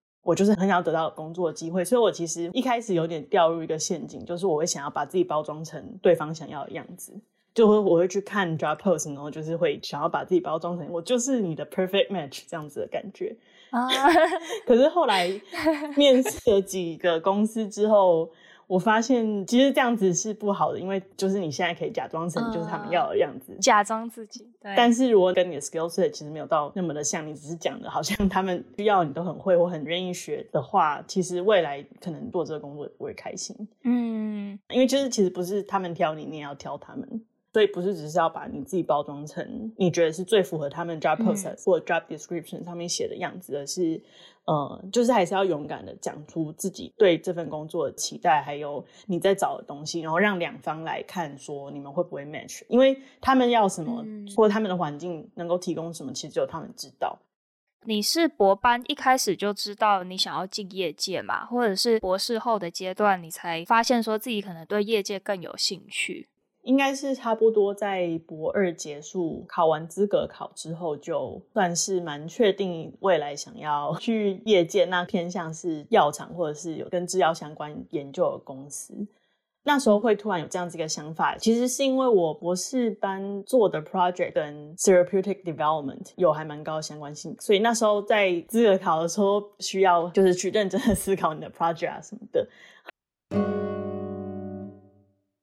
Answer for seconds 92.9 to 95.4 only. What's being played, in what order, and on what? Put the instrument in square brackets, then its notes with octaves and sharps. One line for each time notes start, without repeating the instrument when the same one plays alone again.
[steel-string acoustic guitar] G2 G#3 F#4